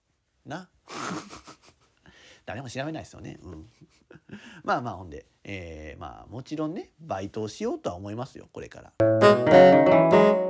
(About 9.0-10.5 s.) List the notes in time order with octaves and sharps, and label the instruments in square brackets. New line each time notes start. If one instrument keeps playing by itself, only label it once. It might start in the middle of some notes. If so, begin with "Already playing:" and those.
Already playing: [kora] A2
[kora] B2 [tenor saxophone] G#3
[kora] D#3
[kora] C#3 [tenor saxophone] F#3
[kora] D#3
F#3
E3
[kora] F#3 [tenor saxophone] G#3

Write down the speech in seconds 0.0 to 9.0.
な。誰も調べないですよね。うん、まあまあほんで、えー、まあもちろんねバイトをしようとは思いますよこれから。